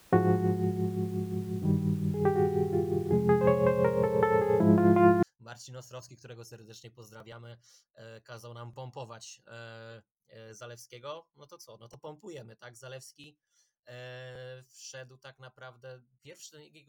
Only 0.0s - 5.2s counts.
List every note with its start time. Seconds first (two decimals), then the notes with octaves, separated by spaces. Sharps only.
0.12 G#2 F3 G#3 F#4
1.62 G2 D#3 G3
2.14 G#4
2.25 G4
2.36 F#4
2.73 F4
3.11 F2 C3 F3 G#3 G#4
3.29 G#4
3.41 C5
3.47 C#5
3.67 C5
3.85 A#4
4.04 A4
4.23 A4
4.42 G#4
4.60 G#2 F3 G#3 E4
4.78 F4
4.96 F4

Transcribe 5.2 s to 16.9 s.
Marcin Ostrowski, którego serdecznie pozdrawiamy, kazał nam pompować Zalewskiego. No to co? No to pompujemy, tak? Zalewski wszedł tak naprawdę pierwszy,